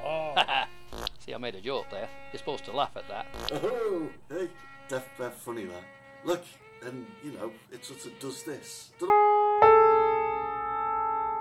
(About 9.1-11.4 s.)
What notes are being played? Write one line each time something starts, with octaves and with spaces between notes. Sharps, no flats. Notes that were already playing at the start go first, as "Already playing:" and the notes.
Already playing: G#4
A4